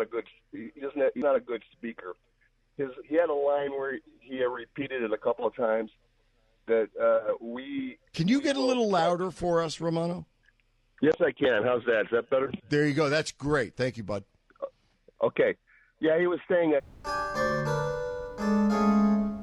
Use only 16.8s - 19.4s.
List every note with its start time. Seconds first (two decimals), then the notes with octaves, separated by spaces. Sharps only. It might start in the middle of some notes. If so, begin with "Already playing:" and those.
17.05 D4 G4 G#5
17.34 D2 C5 D5 C6 C#6
17.65 D4 A#4 B4
18.38 G#3 D4 A4
18.70 G#3 A3 C#4 G#4 F5